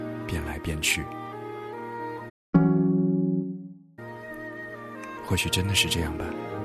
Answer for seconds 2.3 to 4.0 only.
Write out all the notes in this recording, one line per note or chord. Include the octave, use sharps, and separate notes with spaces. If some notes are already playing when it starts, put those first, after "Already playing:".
E3 F#3 C#4